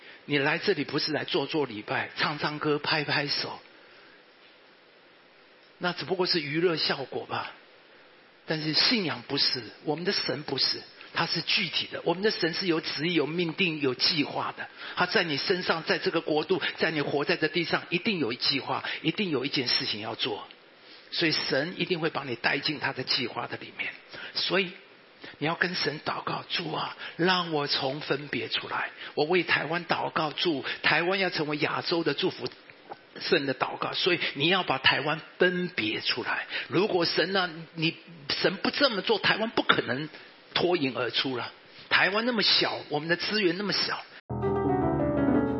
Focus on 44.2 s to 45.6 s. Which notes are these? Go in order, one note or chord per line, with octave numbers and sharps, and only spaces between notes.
E1
E1 G4
G4
C#3 F#4
D2 E4
E1 D4
E1 C#4
B3
A3 C#4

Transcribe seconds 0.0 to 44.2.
你来这里不是来做做礼拜、唱唱歌、拍拍手，那只不过是娱乐效果吧。但是信仰不是，我们的神不是。它是具体的，我们的神是有旨意、有命定、有计划的。他在你身上，在这个国度，在你活在这地上，一定有计划，一定有一件事情要做。所以神一定会把你带进他的计划的里面。所以你要跟神祷告，主啊，让我从分别出来。我为台湾祷告，祝台湾要成为亚洲的祝福，圣的祷告。所以你要把台湾分别出来。如果神呢，你神不这么做，台湾不可能。脱颖而出了。台湾那么小，我们的资源那么小，